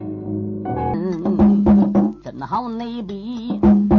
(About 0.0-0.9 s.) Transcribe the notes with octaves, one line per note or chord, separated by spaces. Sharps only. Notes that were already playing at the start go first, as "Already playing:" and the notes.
Already playing: G#1 G#2 F#3
G#1 G#2 F#3
E1 D#2 C#3 F#3 F#5
G#5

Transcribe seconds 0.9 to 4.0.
真好那比